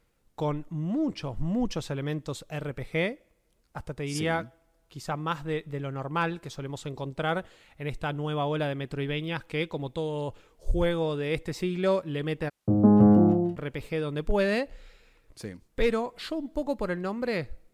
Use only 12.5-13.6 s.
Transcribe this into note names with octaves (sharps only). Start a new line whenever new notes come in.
G#2
G#3
G#2
F3